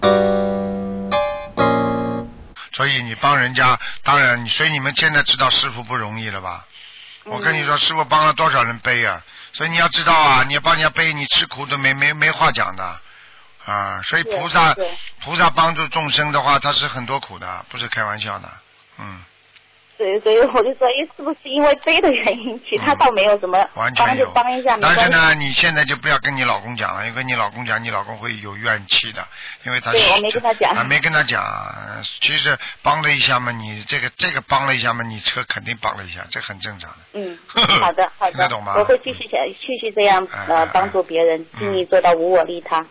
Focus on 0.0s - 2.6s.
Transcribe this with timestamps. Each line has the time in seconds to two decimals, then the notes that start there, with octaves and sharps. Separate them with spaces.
0.03 G2 G3 F#4 A#5 D6
1.12 D5 G5 G#5 C6 D6
1.58 A#1 C#4 D#5 C6